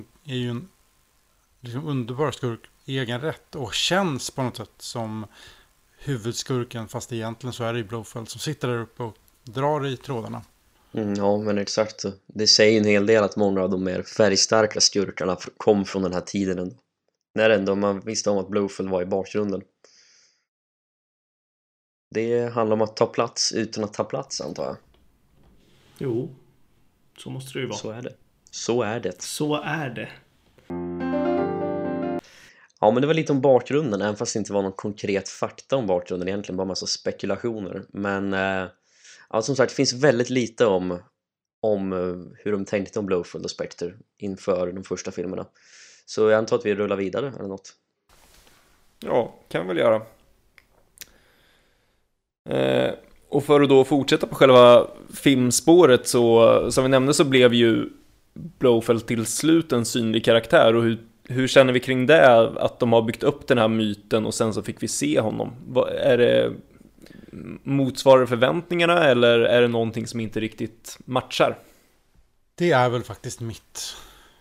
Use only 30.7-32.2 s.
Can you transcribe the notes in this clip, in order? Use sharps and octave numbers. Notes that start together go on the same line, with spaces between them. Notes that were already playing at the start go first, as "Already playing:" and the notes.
Already playing: F2 F3
C4
D4
F4
G2 D3 F3 G4
D4
C4
F4